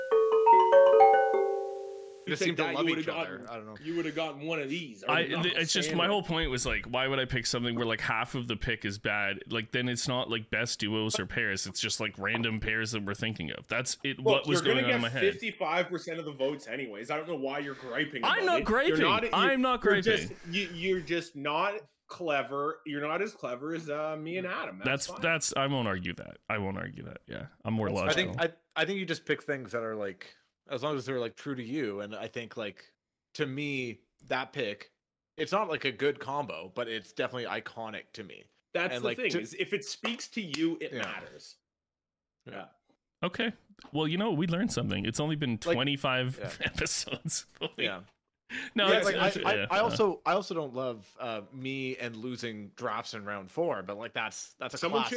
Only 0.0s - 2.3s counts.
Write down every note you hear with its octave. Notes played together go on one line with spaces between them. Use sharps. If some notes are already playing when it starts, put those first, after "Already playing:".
Already playing: C5
A4 C#6
A4 C6
A#5
F#4
C6
C#5 C#6
C6
A4
G5
C5
G4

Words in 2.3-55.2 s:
you just take seem to love you each would've other. I don't know. You would have gotten one of these. I not, it's just my whole point was like, why would I pick something where like half of the pick is bad? Like then it's not like best duos or pairs. It's just like random pairs that we're thinking of. That's it. Look, what was going on in my head. Fifty-five percent of the votes, anyways. I don't know why you're griping. I'm not it. griping. You're you- I'm not you're griping. just- you, you're just not clever. You're not as clever as uh, me and Adam. That's That's that's I won't argue that. I won't argue that. Yeah, I'm more That's I think I I think you just pick things that are like as long as they're like true to you, and I think like to me that pick, it's not like a good combo, but it's definitely iconic to me. That's and, the like, thing to- is if it speaks to you, it Yeah. matters. Yeah. okay. Well, you know, we learned something. It's only been Like- 25 yeah. episodes. Yeah. No, yeah, it's, like, it's- I, I, yeah, I uh, also I also don't love uh, me and losing drafts in round four, but like that's that's a Someone classic.